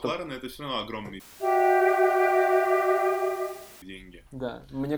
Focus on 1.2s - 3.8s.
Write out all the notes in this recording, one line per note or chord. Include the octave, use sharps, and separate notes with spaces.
F#4 G4 D#5 E5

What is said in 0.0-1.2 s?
Макларена это все равно огромные